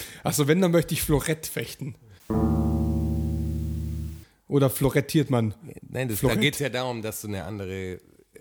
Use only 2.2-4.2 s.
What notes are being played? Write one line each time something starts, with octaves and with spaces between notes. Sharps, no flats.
D#2 A2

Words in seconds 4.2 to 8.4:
Oder florettiert man? Nein, das, da Florett? geht es ja darum, dass du eine andere, äh,